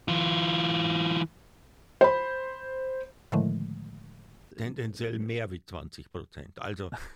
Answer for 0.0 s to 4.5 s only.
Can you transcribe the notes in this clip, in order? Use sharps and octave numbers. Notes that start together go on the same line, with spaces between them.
E3 F4
C5 B5
A2 D3 D#3 F3 G#3 A3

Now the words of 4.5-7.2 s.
Tendenziell mehr wie 20 Prozent. Also,